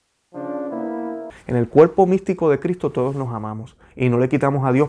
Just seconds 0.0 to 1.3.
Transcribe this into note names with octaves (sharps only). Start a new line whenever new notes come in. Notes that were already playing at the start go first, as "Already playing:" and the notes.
C#3 F3 D4
A#3 B3 E4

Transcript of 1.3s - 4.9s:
En el cuerpo místico de Cristo todos nos amamos y no le quitamos a Dios